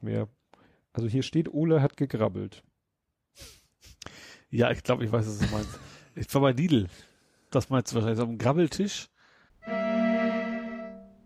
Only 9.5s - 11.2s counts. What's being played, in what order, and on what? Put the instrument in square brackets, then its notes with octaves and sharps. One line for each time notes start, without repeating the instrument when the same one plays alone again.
[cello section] G3 A#3 E5